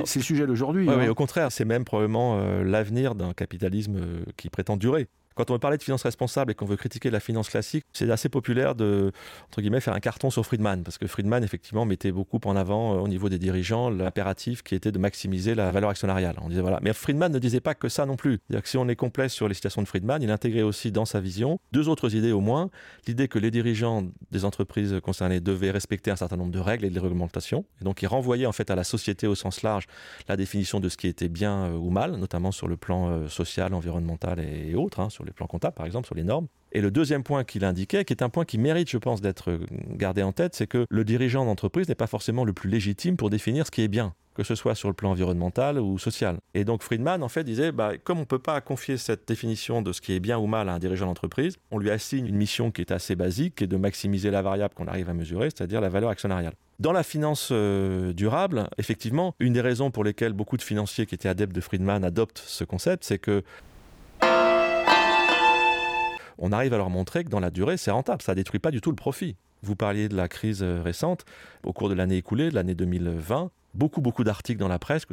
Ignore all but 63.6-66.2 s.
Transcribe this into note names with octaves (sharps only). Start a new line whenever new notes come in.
F3 A#3 F4 E5
F4 G4 A5 B5
F4 B4